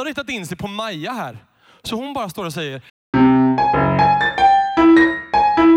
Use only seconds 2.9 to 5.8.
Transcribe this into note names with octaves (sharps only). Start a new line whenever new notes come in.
C3
G#5
F#1
G#5
A6
G5
E4
A#6
G#5
E4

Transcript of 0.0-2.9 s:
riktat in sig på Maja här. Så hon bara står och säger,